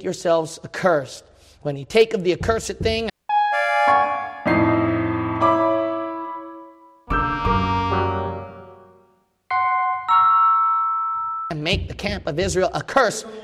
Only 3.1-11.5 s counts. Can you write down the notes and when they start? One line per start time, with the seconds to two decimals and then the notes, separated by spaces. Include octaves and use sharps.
3.29 G#5
3.53 D5 F5
3.87 F#5 C#6 G#6
4.46 F2 A2 D#4 C7
5.40 E4 C#5 B5 D6
7.10 D3 A#3 D6 E6 G6
7.45 F#2 A#4 D6
7.91 F#3 G3 G4
9.50 F#5 C6 C7
10.08 A#5 C#6 E6 F6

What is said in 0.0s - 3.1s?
yourselves accursed. When he take of the accursed thing